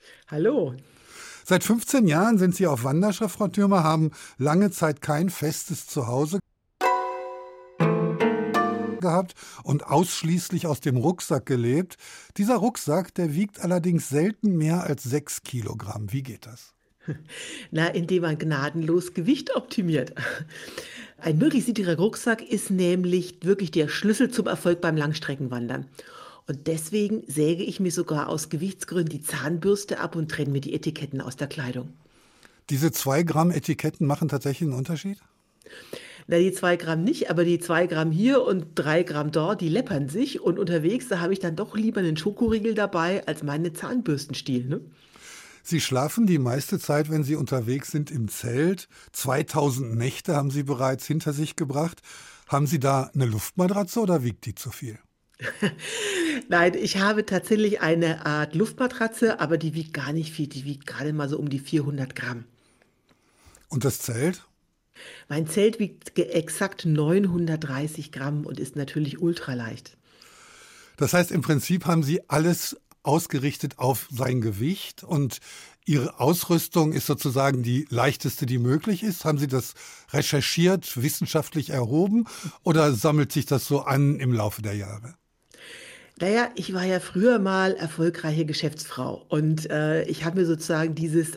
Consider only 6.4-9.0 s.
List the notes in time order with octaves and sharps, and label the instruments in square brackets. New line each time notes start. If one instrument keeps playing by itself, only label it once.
[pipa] F#4 C5 B5
[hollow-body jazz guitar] E3 F3 A3
G#2 A3 A#3
[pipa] F4 D5